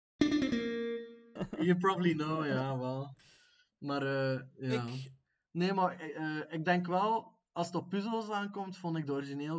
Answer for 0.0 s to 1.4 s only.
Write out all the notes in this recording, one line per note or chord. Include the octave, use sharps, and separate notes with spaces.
D4
D4
C4
A#3